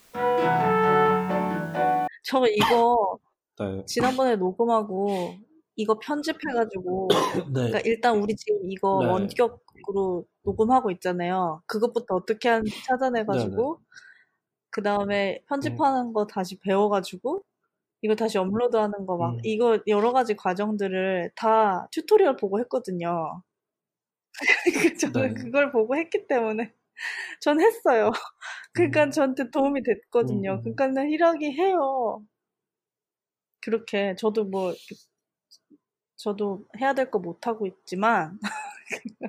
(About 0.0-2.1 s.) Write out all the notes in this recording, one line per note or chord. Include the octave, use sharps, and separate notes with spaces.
D2 B4
C3 E3 B3 E4
F#2 A4
D3 F#3
F#2
F#3 A3 D4 A4
E3
B3 D4 F#4 B4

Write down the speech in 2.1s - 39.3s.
저 이거, 네. 지난번에 녹음하고, 이거 편집해가지고, 네. 그러니까 일단 우리 지금 이거 네. 원격으로 녹음하고 있잖아요. 그것부터 어떻게 하는지 찾아내가지고, 그 다음에 편집하는 음. 거 다시 배워가지고, 이거 다시 업로드하는 거 막, 음. 이거 여러 가지 과정들을 다 tutorial 보고 했거든요. 그러니까 저는 네. 그걸 보고 했기 때문에 전 했어요. 그러니까 음. 저한테 도움이 됐거든요. 음. 그러니까 일하기 해요. 그렇게 저도 뭐 저도 해야 될 거 못 하고 있지만